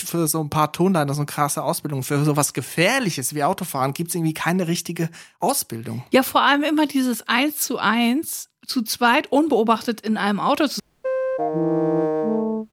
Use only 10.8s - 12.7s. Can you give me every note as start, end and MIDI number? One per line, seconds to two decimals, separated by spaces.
11.05 11.37 72
11.39 12.57 51
11.39 11.48 77
11.53 12.03 52
12.23 12.60 57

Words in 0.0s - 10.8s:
für so ein paar Tonleiter so eine krasse Ausbildung? Für so was Gefährliches wie Autofahren gibt es irgendwie keine richtige Ausbildung. Ja, vor allem immer dieses eins zu eins zu zweit unbeobachtet in einem Auto zu